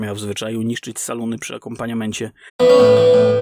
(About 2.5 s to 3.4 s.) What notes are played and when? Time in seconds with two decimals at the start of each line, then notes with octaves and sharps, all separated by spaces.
2.60 E3 B3
2.70 C#4
2.78 A2 B3
2.97 E3
3.14 A2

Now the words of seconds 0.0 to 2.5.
miała w zwyczaju niszczyć saluny przy akompaniamencie